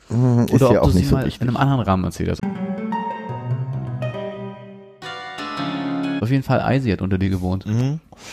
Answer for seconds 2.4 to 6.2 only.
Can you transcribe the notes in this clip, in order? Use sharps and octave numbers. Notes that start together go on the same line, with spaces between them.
G3
F#3
A3
A#5
C5
B2
C3
C2
B2
D#5
G3
F#4 B4 D5 F5
G#3 A3 D4 A4
C#3 F3 D#4
F#5 G#5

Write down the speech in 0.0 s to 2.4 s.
Mhm, Ist Oder ja ob auch du sie nicht so mal wichtig. in einem anderen Rahmen erzählt hast.